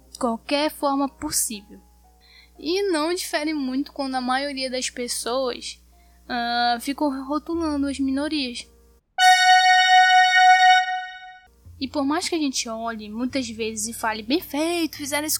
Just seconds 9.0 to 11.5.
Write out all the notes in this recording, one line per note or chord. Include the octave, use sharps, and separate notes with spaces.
F#5 F#6 A#6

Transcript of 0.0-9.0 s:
qualquer forma possível. E não difere muito quando a maioria das pessoas uh, ficam rotulando as minorias.